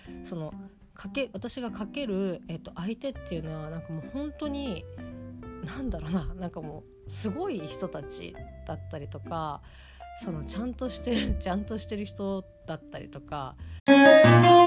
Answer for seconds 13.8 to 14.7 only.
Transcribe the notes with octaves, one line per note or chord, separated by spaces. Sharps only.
C#4
D#4
A#2
F4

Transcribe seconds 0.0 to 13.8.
そのかけ私がかける、えっと、相手っていうのはなんかもう本当になんだろうななんかもうすごい人たちだったりとかそのちゃんとしてる ちゃんとしてる人だったりとか、